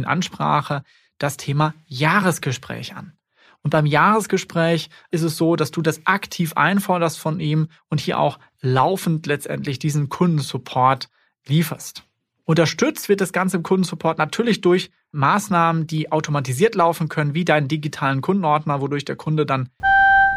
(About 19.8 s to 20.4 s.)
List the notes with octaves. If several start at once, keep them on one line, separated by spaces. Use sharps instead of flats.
G5